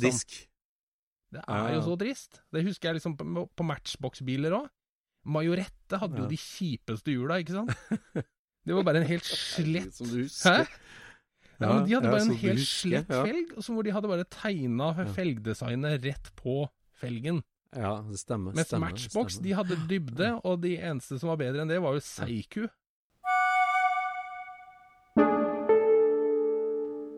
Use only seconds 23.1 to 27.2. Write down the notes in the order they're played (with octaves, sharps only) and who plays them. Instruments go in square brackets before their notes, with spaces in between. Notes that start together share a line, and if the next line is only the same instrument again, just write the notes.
[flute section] F#5 D6
[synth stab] A3 D4 G#4
[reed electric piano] A4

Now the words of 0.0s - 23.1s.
disk. Det er jo så trist. Det husker jeg liksom på, på Matchbox-biler òg. Majorette hadde jo de kjipeste hjula, ikke sant? Det var bare en helt slett. Hæ? Ja, men de hadde bare en helt slett felg, hvor de hadde bare tegna felgdesignet rett på felgen. Ja, det stemmer. Mens stemmer, Matchbox stemmer. de hadde dybde, og de eneste som var bedre enn det, var jo Seiku.